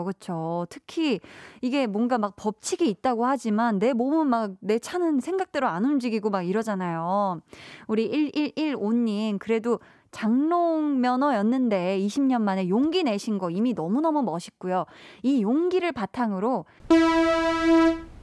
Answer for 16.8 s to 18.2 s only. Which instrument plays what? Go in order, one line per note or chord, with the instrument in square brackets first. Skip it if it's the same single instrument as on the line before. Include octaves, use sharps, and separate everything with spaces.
[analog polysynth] E4